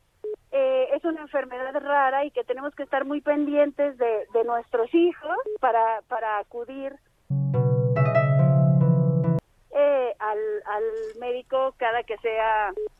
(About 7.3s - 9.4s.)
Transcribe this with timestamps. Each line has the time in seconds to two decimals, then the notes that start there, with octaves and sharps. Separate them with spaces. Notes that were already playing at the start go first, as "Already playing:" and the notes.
Already playing: C#3 F#3
7.54 B2
7.96 C#3 E5
8.05 D#5
8.15 E5
8.39 F3
8.80 E3
9.24 E3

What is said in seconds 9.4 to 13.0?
eh, al, al médico cada que sea